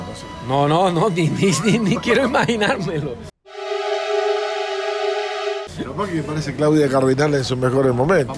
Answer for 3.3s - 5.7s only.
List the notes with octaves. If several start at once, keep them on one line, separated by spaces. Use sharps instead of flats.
G4 G#4 D#5 E5 F#5